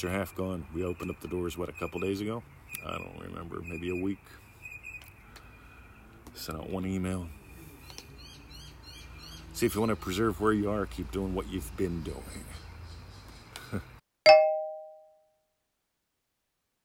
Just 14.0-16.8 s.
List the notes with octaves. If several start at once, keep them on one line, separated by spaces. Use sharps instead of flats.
D#5 G5